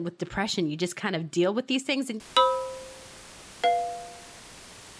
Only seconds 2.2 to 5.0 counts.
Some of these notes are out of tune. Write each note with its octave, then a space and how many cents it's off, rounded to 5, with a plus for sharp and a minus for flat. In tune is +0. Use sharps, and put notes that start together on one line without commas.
C5 +0 B5 +0 E6 -35
B4 -20 F5 +0